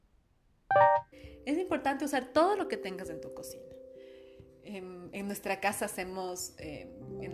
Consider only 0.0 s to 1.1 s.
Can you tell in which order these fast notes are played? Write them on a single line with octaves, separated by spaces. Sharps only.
G5 D5 A#5